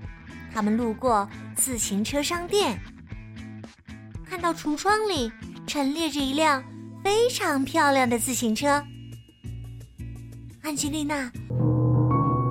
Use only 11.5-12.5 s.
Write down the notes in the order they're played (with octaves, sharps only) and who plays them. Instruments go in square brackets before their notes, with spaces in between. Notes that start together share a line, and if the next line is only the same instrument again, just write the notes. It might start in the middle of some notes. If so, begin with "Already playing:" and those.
Already playing: [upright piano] E1
D#2 D#3
E1
D#2 D#3
C#2 C#6
B2